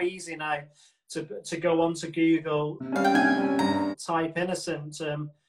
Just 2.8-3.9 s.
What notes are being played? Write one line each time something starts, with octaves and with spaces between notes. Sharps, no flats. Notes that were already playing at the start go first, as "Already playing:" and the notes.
Already playing: C3
G3 C#4 F5
G5
C3 G#5
G3
C#4
G2 A#5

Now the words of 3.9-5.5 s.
type in a symptom,